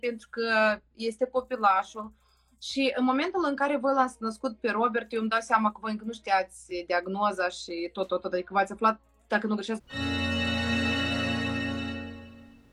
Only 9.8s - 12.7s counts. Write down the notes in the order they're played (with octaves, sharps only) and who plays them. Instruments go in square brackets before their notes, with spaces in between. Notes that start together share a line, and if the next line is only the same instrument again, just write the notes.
[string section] F2 A#2 C#4 E6 F#6 A#6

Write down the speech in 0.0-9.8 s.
pentru că este copilașul. Și în momentul în care voi l-ați născut pe Robert, eu îmi dau seama că voi încă nu știați diagnoza și tot, tot, tot, adică v-ați aflat dacă nu greșesc,